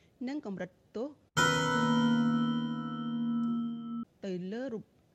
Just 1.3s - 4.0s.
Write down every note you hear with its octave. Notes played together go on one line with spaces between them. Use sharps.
D#3 B3 C#4 A#4 B4 E6 G7
A#3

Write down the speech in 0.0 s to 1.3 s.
និងកម្រិតទោស